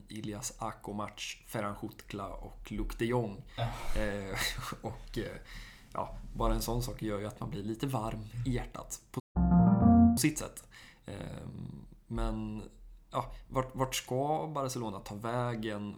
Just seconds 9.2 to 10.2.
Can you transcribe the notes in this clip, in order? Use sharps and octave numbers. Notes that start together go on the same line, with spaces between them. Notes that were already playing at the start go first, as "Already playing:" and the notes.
C2 F3
F3
A#2
G3
F2 A#3